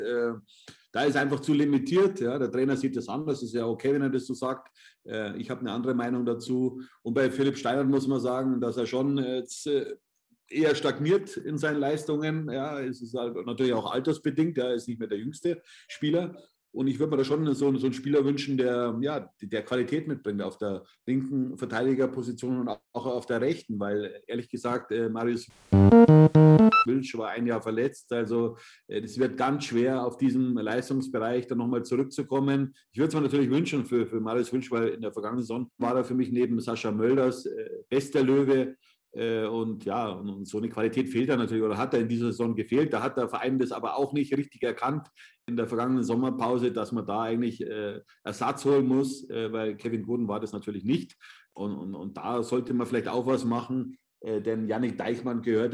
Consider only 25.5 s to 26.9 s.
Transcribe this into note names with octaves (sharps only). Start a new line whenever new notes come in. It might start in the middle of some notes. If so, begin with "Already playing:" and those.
G2
A#3
D#3
D#3
A3
E6